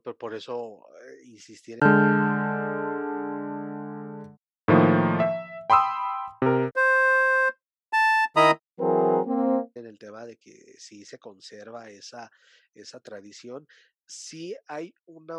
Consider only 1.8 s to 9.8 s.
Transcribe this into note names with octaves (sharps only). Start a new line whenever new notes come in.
D3 G#3 A5 F6 G6
A2 D#3 F3 A#3
E5
G5 B5 C6 D#6 E6
C3 A#4
C5
A5
D#3 E4 D#5 A#5 B5 D#6
E3 F#3 C4 G#4 A#4
A#3 C4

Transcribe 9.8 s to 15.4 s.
en el tema de que sí se conserva esa, esa tradición sí hay una